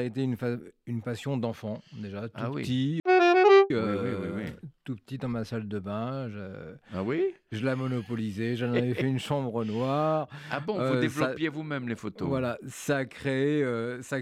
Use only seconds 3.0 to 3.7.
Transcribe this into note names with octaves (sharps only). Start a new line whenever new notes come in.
F#4
F4
F#4
G#4
G4